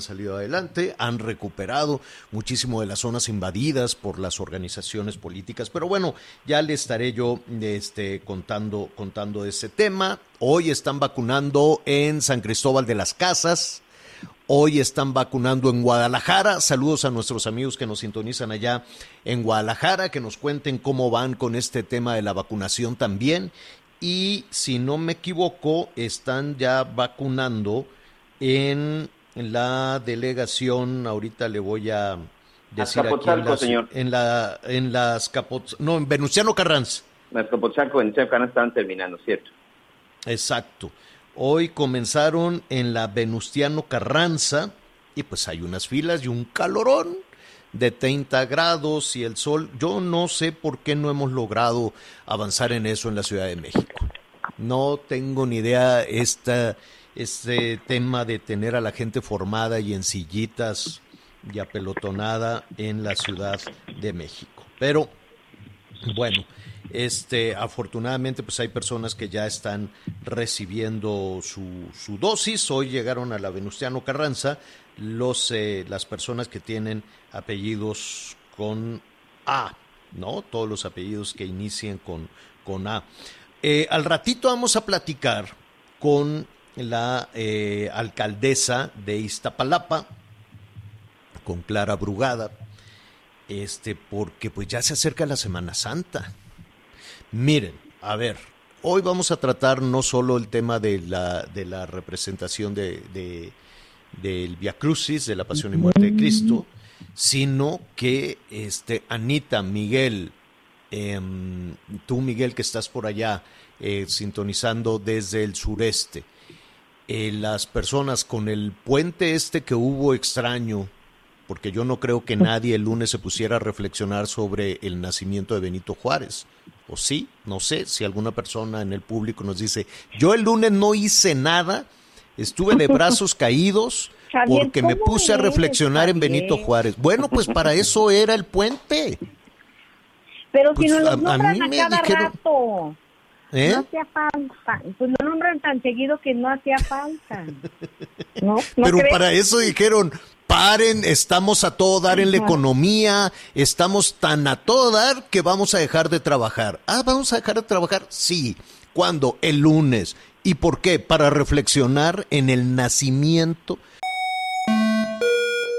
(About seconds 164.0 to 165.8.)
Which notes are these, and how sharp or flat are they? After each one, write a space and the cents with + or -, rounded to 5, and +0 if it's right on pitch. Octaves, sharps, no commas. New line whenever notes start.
F#5 +15
A3 -5
A#4 +45